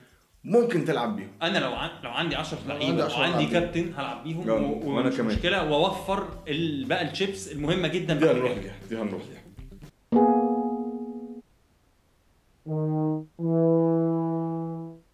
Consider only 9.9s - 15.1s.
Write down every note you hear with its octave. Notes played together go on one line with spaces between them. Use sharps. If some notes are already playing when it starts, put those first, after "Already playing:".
A#3 B3 G#4
D#3
E3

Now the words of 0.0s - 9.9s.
ممكن تلعب بيهم أنا لو عن... لو عندي 10 لو لعيبة عندي 10 وعندي. كابتن هلعب بيهم و... ومش كمان. مشكلة وأوفر ال... بقى الشيبس المهمة جدا دي هنروح. ليها دي هنروح ليها